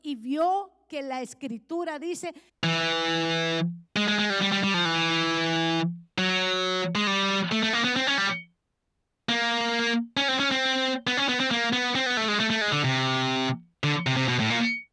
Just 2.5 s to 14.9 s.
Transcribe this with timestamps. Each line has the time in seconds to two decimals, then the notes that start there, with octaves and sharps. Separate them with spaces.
2.64 E3
3.96 G#3
4.08 G#3
4.19 G#3
4.30 G3
4.42 G3
4.52 G3
4.63 G3
4.74 F3
4.85 E3
6.18 F#3
6.95 G#3
7.07 G3
7.52 A3
7.63 A3
7.73 A#3
7.84 B3
7.96 C4
8.07 C#4
8.18 G3
9.29 A#3
10.17 C#4
10.28 C4
10.40 C#4
10.51 C4
11.07 B3
11.17 C#4
11.29 B3
11.40 C4
11.51 A#3
11.73 B3
11.96 C4
12.06 B3
12.17 A3
12.28 G#3
12.40 A3
12.50 A3
12.61 G#3
12.72 D3
12.84 C3
13.84 D3
14.07 C3
14.17 C3
14.28 B2
14.40 A2
14.50 A#2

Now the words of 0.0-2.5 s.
Y vio que la escritura dice,